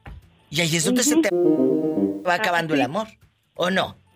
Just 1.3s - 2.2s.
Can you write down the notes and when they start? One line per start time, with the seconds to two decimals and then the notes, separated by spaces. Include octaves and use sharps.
1.31 F3
1.44 D#3
1.57 C3
1.70 D#3
1.83 D#3
1.96 G2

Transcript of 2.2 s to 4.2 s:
va acabando el amor. ¿O no?